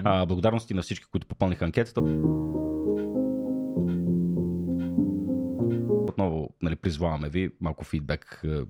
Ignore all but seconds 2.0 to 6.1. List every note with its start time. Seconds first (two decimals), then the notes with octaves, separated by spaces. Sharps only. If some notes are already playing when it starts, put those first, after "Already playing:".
Already playing: D#2
2.24 D#3
2.54 D#4
2.85 G#3
3.14 C4
3.46 C4
3.76 F2
4.07 F2
4.37 F2
4.67 C4
4.98 G2
5.27 C4
5.59 A#2
5.89 G#3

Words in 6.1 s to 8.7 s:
Отново нали, призваваме ви. Малко фидбек,